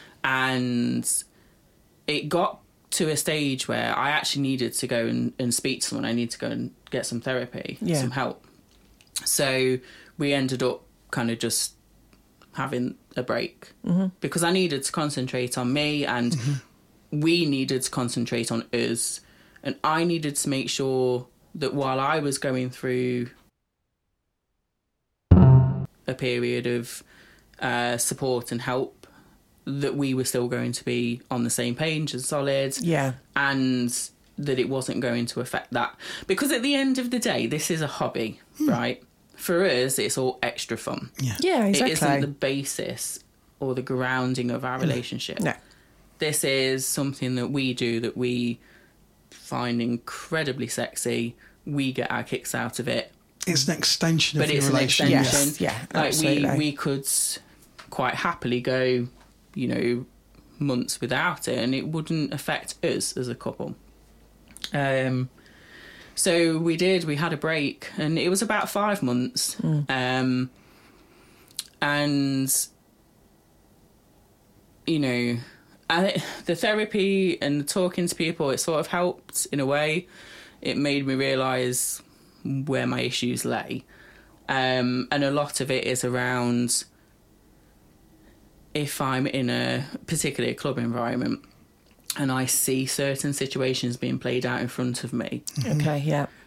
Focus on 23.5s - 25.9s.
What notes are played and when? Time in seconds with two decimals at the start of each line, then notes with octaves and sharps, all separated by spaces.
25.31 F2
25.37 F#3
25.42 C3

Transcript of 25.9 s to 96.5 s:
a period of uh, support and help, that we were still going to be on the same page and solid Yeah. and that it wasn't going to affect that. Because at the end of the day, this is a hobby, hmm. right? For us, it's all extra fun. Yeah. Yeah, It isn't the basis or the grounding of our relationship. no. This is something that we do that we find incredibly sexy. We get our kicks out of it, It's an extension but of it's your an extension. relationship. Yes, yeah, like absolutely. we we could quite happily go, you know, months without it, and it wouldn't affect us as a couple. Um, so we did. We had a break, and it was about five months. Um, and you know, I, the therapy and talking to people, it sort of helped in a way. It made me realise where my issues lay. Um, and a lot of it is around if I'm in a particularly a club environment and I see certain situations being played out in front of me, Okay, yeah.